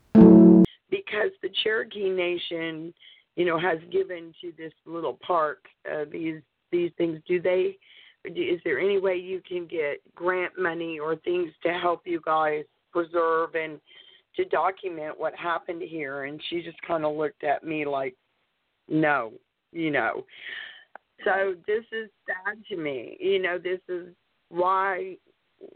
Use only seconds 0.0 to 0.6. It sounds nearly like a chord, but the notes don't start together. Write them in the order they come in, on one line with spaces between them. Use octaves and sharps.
A3 E4 F#3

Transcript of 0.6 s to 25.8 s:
because the Cherokee Nation, you know, has given to this little park uh, these these things. Do they? Is there any way you can get grant money or things to help you guys preserve and to document what happened here? And she just kind of looked at me like, no, you know. So this is sad to me. You know, this is why